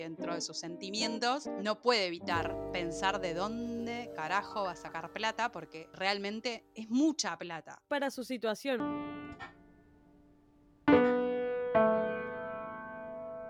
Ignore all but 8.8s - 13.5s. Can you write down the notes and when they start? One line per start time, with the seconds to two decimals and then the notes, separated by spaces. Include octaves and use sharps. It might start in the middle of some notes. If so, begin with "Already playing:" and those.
Already playing: D4
10.88 D4
10.92 B3
11.75 A3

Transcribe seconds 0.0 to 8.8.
dentro de sus sentimientos, no puede evitar pensar de dónde carajo va a sacar plata porque realmente es mucha plata. Para su situación,